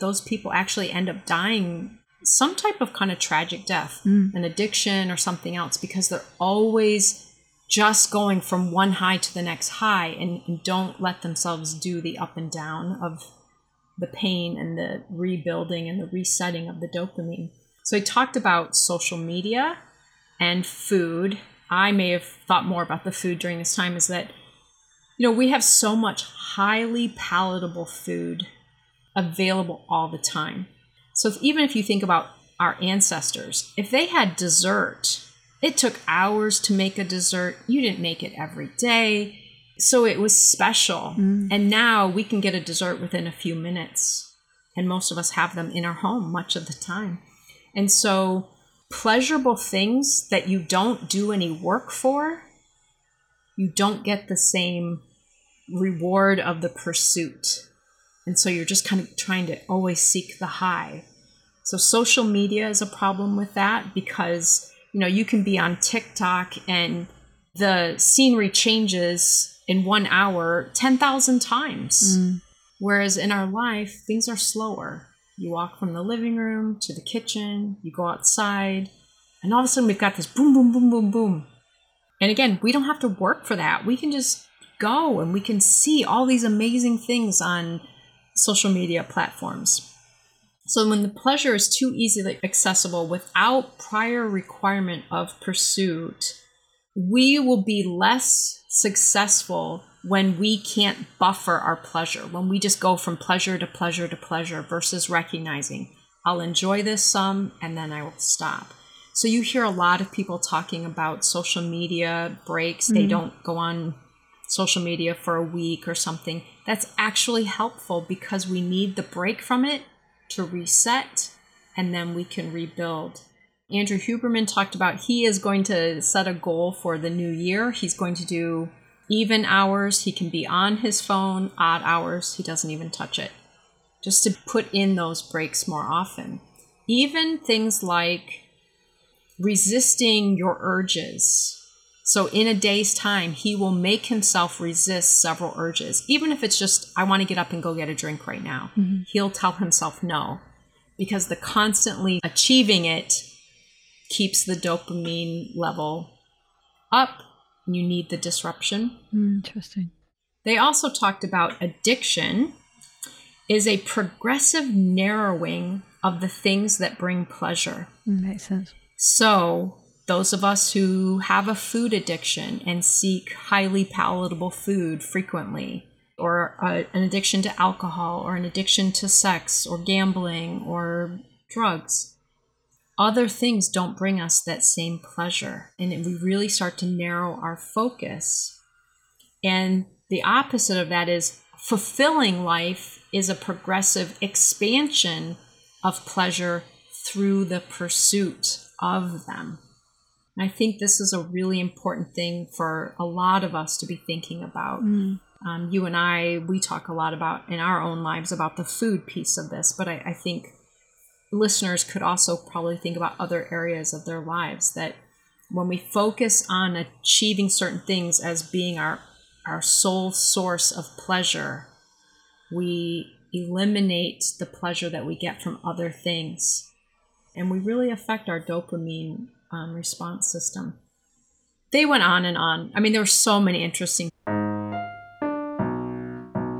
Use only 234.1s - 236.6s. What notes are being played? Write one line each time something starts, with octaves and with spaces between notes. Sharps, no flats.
G#2
F5
D4
B1
B1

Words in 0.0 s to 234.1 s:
those people actually end up dying some type of kind of tragic death, mm. an addiction or something else, because they're always just going from one high to the next high and, don't let themselves do the up and down of the pain and the rebuilding and the resetting of the dopamine. So I talked about social media and food. I may have thought more about the food during this time is that you know, we have so much highly palatable food available all the time. So if, even if you think about our ancestors, if they had dessert, it took hours to make a dessert. You didn't make it every day. So it was special. Mm. And now we can get a dessert within a few minutes. And most of us have them in our home much of the time. And so pleasurable things that you don't do any work for, you don't get the same reward of the pursuit. And so you're just kind of trying to always seek the high. So social media is a problem with that because, you know, you can be on TikTok and the scenery changes in one hour 10,000 times. Mm. Whereas in our life, things are slower. You walk from the living room to the kitchen, you go outside, and all of a sudden we've got this boom, boom, boom, boom, boom. And again, we don't have to work for that. We can just go and we can see all these amazing things on social media platforms. So when the pleasure is too easily accessible without prior requirement of pursuit, we will be less successful when we can't buffer our pleasure, when we just go from pleasure to pleasure to pleasure versus recognizing I'll enjoy this some and then I will stop. So you hear a lot of people talking about social media breaks. Mm-hmm. They don't go on social media for a week or something. That's actually helpful because we need the break from it to reset and then we can rebuild. Andrew Huberman talked about he is going to set a goal for the new year. He's going to do even hours. He can be on his phone, odd hours. He doesn't even touch it. Just to put in those breaks more often. Even things like resisting your urges. So, in a day's time, he will make himself resist several urges. Even if it's just, I want to get up and go get a drink right now, mm-hmm. he'll tell himself no because the constantly achieving it keeps the dopamine level up. And you need the disruption. Interesting. They also talked about addiction is a progressive narrowing of the things that bring pleasure. Mm, makes sense. So, those of us who have a food addiction and seek highly palatable food frequently, or a, an addiction to alcohol, or an addiction to sex, or gambling, or drugs, other things don't bring us that same pleasure. And we really start to narrow our focus. And the opposite of that is fulfilling life is a progressive expansion of pleasure through the pursuit of them. And I think this is a really important thing for a lot of us to be thinking about. Mm. Um, you and I, we talk a lot about in our own lives about the food piece of this, but I, I think listeners could also probably think about other areas of their lives that when we focus on achieving certain things as being our our sole source of pleasure, we eliminate the pleasure that we get from other things. And we really affect our dopamine um, response system. They went on and on. I mean, there were so many interesting